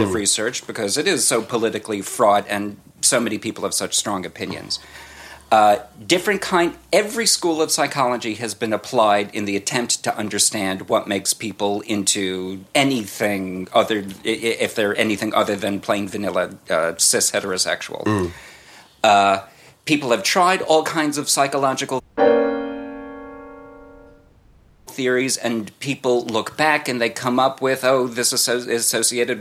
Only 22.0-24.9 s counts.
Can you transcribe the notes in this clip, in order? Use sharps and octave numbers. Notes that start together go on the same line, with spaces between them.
A#3 C#4 D4 B4 D5 G5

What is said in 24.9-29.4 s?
theories, and people look back and they come up with, oh, this is associated